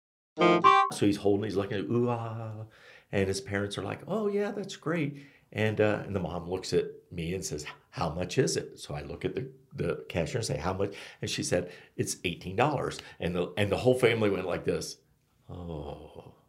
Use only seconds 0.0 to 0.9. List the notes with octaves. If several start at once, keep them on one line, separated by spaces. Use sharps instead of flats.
A2 D#3 F3
G4 C6 C#6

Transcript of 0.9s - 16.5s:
So he's holding. He's looking at ooh ah, and his parents are like, oh yeah, that's great. And uh, and the mom looks at me and says, how much is it? So I look at the the cashier and say, how much? And she said, it's eighteen dollars. And the and the whole family went like this. Oh.